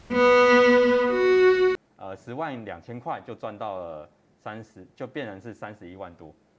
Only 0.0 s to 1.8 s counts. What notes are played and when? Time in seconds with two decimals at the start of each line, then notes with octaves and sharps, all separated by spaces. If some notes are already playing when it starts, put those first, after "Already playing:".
0.12 B3
1.10 F#4